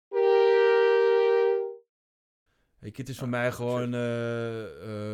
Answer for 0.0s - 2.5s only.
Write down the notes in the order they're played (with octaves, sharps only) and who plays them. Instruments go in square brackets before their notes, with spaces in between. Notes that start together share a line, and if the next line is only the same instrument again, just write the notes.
[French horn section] G4 A#4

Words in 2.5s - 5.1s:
Je, het is voor mij gewoon